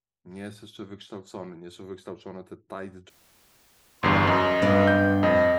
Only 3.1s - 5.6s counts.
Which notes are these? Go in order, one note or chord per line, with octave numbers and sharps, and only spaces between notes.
G1 E2 G2 C6
F#2 D#5
G2 B3 D5
G6
F2 D#5